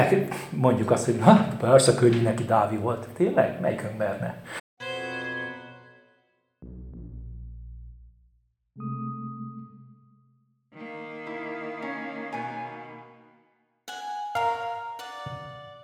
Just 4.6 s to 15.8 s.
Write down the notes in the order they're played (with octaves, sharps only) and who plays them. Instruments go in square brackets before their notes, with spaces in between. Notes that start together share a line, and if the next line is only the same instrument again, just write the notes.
[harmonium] F2 F#3 F#5 [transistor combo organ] B2 B4 [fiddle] C5 [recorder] G#6
[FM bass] B1
A#1
[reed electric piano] C3 G#3 A3 D#6
[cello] D#3 A#3
[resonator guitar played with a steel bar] E4
C#4
B2 G#5
[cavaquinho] F#5 G#5
[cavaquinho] A#4 C#5 [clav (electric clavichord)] F5
[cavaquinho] D5 F#5